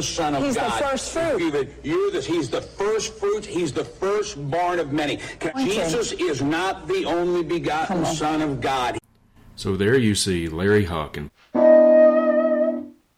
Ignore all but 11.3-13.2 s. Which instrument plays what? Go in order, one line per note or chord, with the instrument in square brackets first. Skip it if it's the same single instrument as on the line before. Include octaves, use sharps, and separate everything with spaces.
[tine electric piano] B3 D4 E4 [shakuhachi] D#5